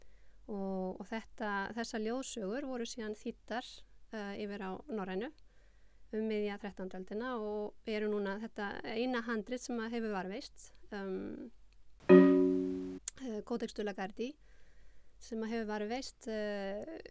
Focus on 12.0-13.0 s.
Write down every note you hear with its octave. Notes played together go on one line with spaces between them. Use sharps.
F#3 C#4 F#4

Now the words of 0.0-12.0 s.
og, og þetta, þessa ljóðsögur voru síðan þýttar uh, yfir á Norrænu um miðja 13. aldina og eru núna þetta eina handrit sem hefur varveist um,